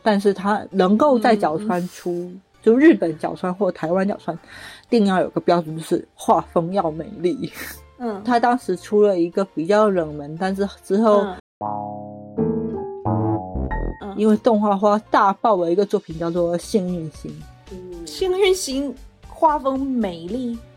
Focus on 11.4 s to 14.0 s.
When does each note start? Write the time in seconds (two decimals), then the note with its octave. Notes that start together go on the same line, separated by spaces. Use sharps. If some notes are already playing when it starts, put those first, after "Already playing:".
11.61 G#2 C#3
12.37 E2 A3 A#3
12.74 G4 G#5
13.05 F#2 A2 G#3 D#4
13.55 C2
13.71 E1 A5 A#6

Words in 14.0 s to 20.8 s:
因为动画化大爆的一个作品，叫做《幸运星》。幸运星画风美丽，